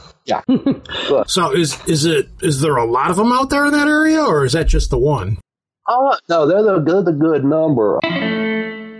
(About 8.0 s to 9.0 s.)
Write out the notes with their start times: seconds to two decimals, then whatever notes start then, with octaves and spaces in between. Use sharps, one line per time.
8.04 E4
8.10 F3
8.16 C#4
8.22 A3